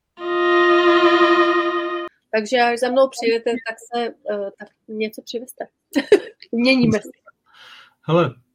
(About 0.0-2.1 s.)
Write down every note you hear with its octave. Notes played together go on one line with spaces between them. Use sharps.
F4 D#5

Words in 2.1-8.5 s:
Takže až za mnou přijdete, tak se uh, tak něco přivezte. Měníme se. Hele,